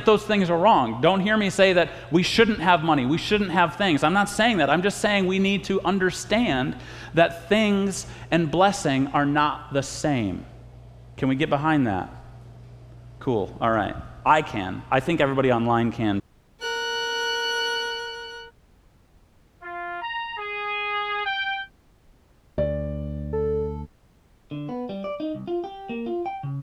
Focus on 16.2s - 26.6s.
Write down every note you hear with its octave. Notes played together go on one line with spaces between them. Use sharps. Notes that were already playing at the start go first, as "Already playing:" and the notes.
A#4 F#6
F4
A#5
G#4
G5
D2 D5
A4
D3
B3
G3
D5
D#4
C2
F4
G4
A#3
F4
G5
C#3